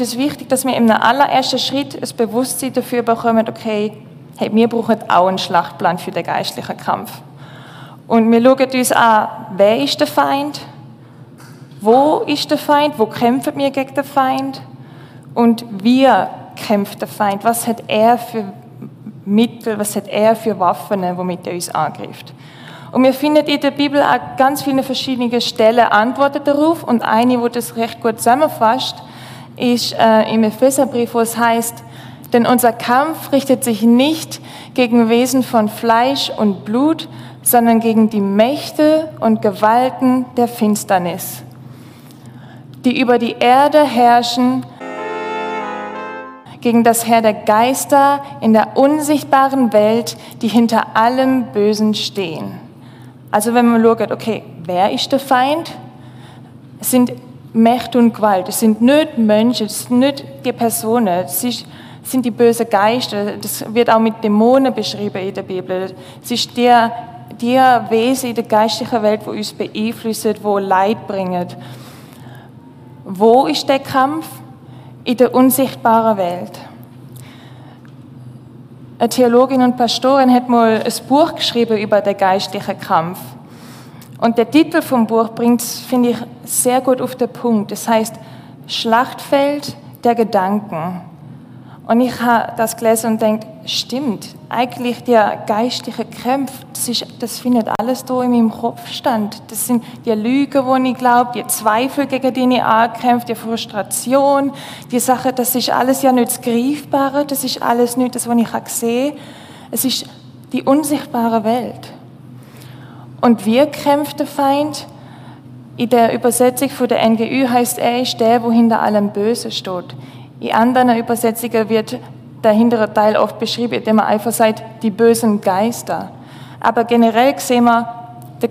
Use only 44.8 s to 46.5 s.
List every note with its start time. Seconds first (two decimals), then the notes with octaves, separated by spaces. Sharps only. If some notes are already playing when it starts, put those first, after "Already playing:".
Already playing: G#2 F3 G#3 C4
44.96 F4 A4
45.59 G#4 B4
45.91 A4 C5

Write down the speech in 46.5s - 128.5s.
gegen das Herr der Geister in der unsichtbaren Welt, die hinter allem Bösen stehen. Also wenn man schaut, okay, wer ist der Feind? Es sind Mächte und Gewalt. Es sind nicht Menschen, es sind nicht die Personen, es sind die bösen Geister. Das wird auch mit Dämonen beschrieben in der Bibel. Es ist der, der Wesen in der geistlichen Welt, wo uns beeinflussen, wo Leid bringen. Wo ist der Kampf? In der unsichtbaren Welt. Eine Theologin und Pastorin hat mal ein Buch geschrieben über den geistlichen Kampf. Und der Titel vom Buch bringt finde ich, sehr gut auf den Punkt. Es heißt Schlachtfeld der Gedanken. Und ich habe das gelesen und denke, stimmt, eigentlich der geistliche Kampf, das, ist, das findet alles da in meinem Kopf stand. Das sind die Lügen, wo ich glaube, die Zweifel, gegen die ich ankämpfe, die Frustration, die Sache, das ist alles ja nicht das Greifbare, das ist alles nicht das, was ich sehe. Es ist die unsichtbare Welt. Und wie kämpft der Feind? In der Übersetzung von der NGÜ heißt er ist der, wo hinter allem Böse steht. In anderen Übersetzungen wird der hintere Teil oft beschrieben, indem man einfach sagt, die bösen Geister. Aber generell sehen wir, der